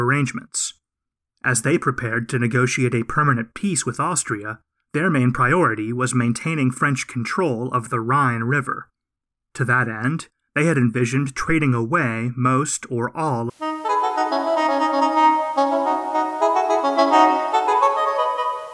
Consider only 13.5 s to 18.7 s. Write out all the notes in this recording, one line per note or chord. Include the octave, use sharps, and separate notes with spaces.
D#4
A4
G#4 B4
F#4 A4
D#4 F#4
C#4 E4
E4
D#4
C#4
D#4
C#4
D#4
D#4
C#4
C#4 E4
D#4 F#4
D#4 F#4
E4 G#4
F#4 A4
E4 G#4
C#4
C#4 E4
D#4 F#4
F#4 A4
G#4 B4
A4 C#5
D#5
C#5
B4 D#5
B4 D#5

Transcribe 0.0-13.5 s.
arrangements. As they prepared to negotiate a permanent peace with Austria, their main priority was maintaining French control of the Rhine River. To that end, they had envisioned trading away most or all